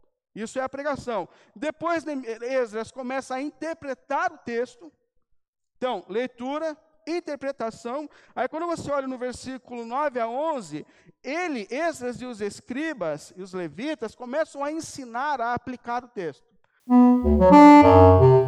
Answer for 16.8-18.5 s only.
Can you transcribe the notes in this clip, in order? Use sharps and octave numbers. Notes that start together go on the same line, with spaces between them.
B3
D2
F#3
D4
F#2
C3